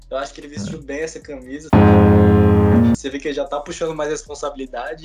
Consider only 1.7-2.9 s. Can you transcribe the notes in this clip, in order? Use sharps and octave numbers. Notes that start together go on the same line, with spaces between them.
F2 G#2
A#2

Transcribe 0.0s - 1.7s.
Eu acho que ele vestiu é. bem essa camisa.